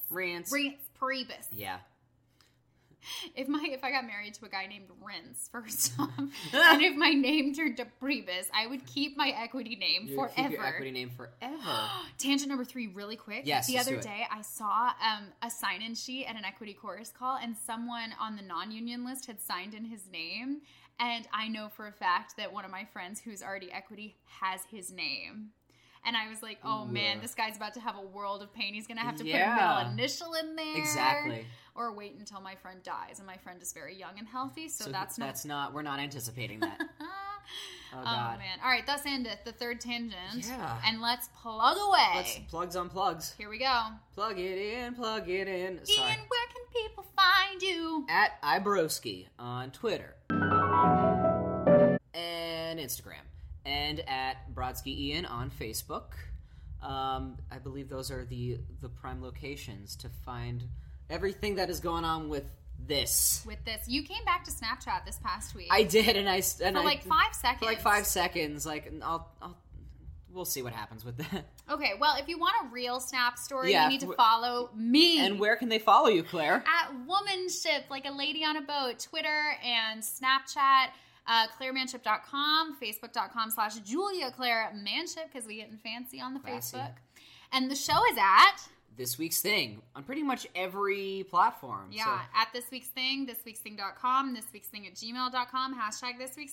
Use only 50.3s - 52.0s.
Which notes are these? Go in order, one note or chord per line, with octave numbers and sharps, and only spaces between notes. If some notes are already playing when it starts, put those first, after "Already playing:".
Already playing: G2 E3 A#3 E6 G6
F#6
E6
C#6
B5
E2 B2 F#3 F#5
E5
E5
C#3 F#3 B3 D5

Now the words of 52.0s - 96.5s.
and Instagram, and at Brodsky Ian on Facebook. Um, I believe those are the the prime locations to find everything that is going on with this. With this, you came back to Snapchat this past week. I did, and I and for I, like five seconds. for like five seconds. Like I'll, I'll we'll see what happens with that. Okay, well, if you want a real Snap story, Yeah, you need to follow me. And where can they follow you, Claire? at womanship, like a lady on a boat, Twitter and Snapchat, uh, clairemanship.com, facebook.com slash Julia Claire Manship, because we getting fancy on the Classy. Facebook. And the show is at, This week's thing on pretty much every platform. yeah, So- at this week's thing, thisweeksthing.com, this week's thing at gmail.com, hashtag this week's